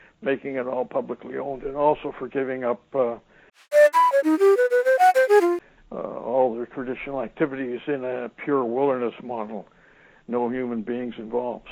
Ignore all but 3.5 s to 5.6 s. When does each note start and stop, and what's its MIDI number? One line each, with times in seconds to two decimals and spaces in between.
3.73 3.86 74
3.94 4.11 83
4.12 4.20 73
4.24 4.38 63
4.39 4.57 67
4.57 4.66 71
4.71 4.84 71
4.84 4.98 72
4.99 5.10 78
5.15 5.27 72
5.29 5.39 68
5.41 5.53 65